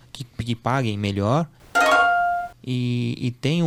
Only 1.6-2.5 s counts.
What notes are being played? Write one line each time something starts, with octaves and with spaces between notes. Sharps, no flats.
F5
D#5
C#6
F5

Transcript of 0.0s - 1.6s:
que, que paguem melhor